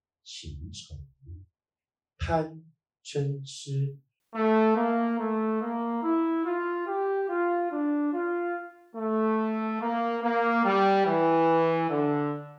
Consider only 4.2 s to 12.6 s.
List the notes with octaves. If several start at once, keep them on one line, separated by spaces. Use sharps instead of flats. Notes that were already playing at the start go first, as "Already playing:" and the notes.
A3
A#3
A3
A#3
E4
F4
G4
F4
D4
F4
A3
A#3
A#3
G3
E3
D3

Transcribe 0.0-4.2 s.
情仇、贪嗔痴、